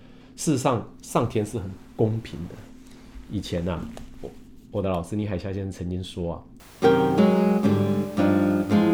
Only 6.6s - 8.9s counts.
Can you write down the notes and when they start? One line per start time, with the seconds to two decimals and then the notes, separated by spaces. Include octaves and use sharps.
6.82 F#2 C3 D#3 G4 A#4 G5
7.18 F#3 G#3 G#4
7.63 G#2 D3 G3 D4
8.17 G2 F3 D4 D#4
8.70 E2 F3 G#3 F4